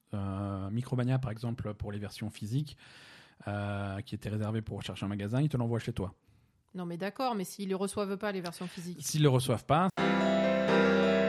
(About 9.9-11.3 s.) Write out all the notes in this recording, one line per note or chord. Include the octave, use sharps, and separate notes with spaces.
F2 E3 G3 F5
E5
C5
F2 E3 G3 A#4
C#5
E5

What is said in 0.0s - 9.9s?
Euh, Micromania, par exemple, pour les versions physiques, euh, qui étaient réservées pour chercher un magasin, ils te l'envoient chez toi. Non, mais d'accord, mais s'ils ne reçoivent pas les versions physiques, S'ils le reçoivent pas,